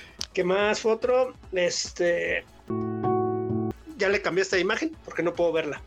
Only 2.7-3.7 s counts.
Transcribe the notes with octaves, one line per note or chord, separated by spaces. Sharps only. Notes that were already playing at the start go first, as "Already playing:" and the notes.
Already playing: A2 F#4
A2 F#4 F#5
A2